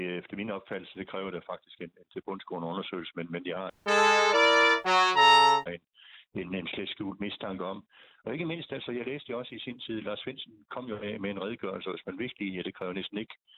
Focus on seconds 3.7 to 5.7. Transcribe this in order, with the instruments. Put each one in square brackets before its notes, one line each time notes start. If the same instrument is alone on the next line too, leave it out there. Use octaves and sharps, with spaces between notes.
[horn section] G#3 A4
E4 A#4 D5
F#3
C#3 A4 A#5